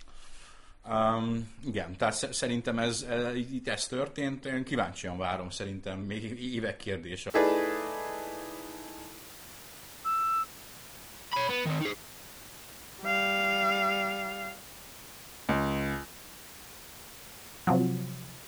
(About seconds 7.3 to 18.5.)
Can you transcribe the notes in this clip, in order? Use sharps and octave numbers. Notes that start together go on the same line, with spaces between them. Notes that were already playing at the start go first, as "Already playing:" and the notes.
A3 D#4 E4 G#4 B4 D5
E6
C#5 B5
B3
D#3 C4
D#4 G#4
G3 F5
C#2
C3 F3 F#3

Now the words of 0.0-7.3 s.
Um, igen, tehát szerintem ez, itt ez történt, én kíváncsian várom szerintem, még évek kérdése,